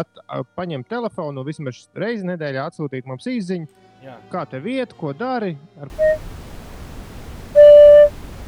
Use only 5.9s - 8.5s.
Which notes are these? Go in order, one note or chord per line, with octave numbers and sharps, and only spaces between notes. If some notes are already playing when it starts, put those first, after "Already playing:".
D#5
D5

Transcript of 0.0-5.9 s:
at, paņemt telefonu, vismaz reizi nedēļā atsūtīt mums īsiņu. Jā. Kā tev iet, ko dari, ar